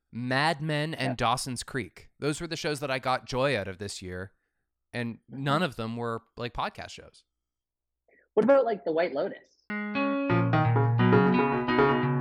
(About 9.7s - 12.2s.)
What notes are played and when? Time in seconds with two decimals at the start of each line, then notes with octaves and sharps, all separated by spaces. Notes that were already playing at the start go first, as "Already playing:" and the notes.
Already playing: G#3
9.95 C#4
10.30 A#2 F3
10.53 D#3
10.65 A#2
10.76 C#3
10.99 B2 F#3
11.12 C#3
11.26 B2
11.34 C#3 B3
11.52 B2
11.68 B2 D#4
11.78 C#3
11.89 B2
12.03 C#3